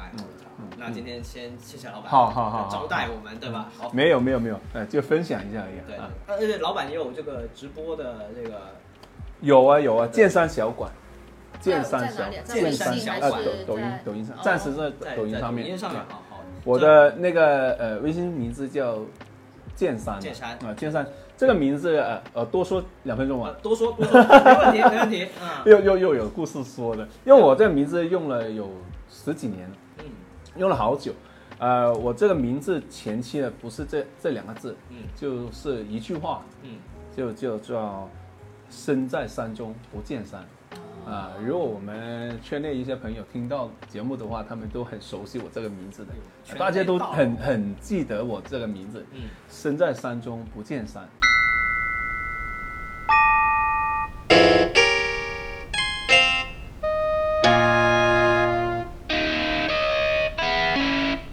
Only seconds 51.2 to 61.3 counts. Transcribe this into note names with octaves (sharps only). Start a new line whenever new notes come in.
E6 F#6 B6 C7
A5 D6 A#6 D#7
F2 G#2 E3 C4 C#4
C#4 G4 A#4
G#5 C6
C4 C5 F5
D#5
A#2 F4 G#5
D#4 F4
C#5 D#5
B3 E4
C#4 E4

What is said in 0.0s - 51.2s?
嗯，嗯，那今天先谢谢老板，好好好好招待我们，对吧？好，没有没有没有，呃，就分享一下而已对，啊。而且老板也有这个直播的这个有啊有啊，剑山小馆，剑山小剑山小啊信还是抖抖音抖音上，哦暂时在在抖音上面。抖音上面，啊。我的那个呃微信名字叫剑山，剑山啊剑山这个名字呃呃多说两分钟啊。呃，多说多说，没问题没问题， 嗯。又又又有故事说的，因为我这个名字用了有十几年了，嗯。用了好久。呃，我这个名字前期呢不是这这两个字，嗯。就是一句话，嗯。就就叫“身在山中不见山”。啊、如果我们圈内一些朋友听到节目的话，他们都很熟悉我这个名字的，大家都很很记得我这个名字嗯“身在山中不见山。